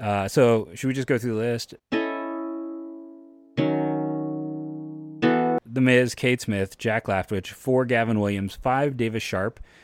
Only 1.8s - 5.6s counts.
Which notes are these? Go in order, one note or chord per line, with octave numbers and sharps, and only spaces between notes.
C#4 E4 A4 D#5
D#3 F#3 C#4
E3 B3 F#4 A4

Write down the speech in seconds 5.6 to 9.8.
The Miz, Cade Smith, Jack Leftwich, four Gavin Williams, five Davis Sharpe,